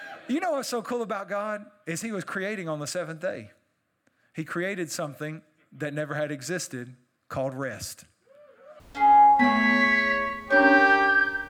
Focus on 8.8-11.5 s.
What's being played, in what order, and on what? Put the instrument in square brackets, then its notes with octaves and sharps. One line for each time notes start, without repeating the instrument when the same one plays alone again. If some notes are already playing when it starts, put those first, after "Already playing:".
[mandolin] C#4 G#4
[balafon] A3 B3 [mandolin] E4 G#4 [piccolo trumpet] C#5 [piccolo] B6
[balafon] C#4 D4 C#5 [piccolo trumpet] G4 [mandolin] A#4 C#6 [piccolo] G6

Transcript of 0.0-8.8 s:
You know what's so cool about God? Is he was creating on the seventh day. He created something that never had existed called rest.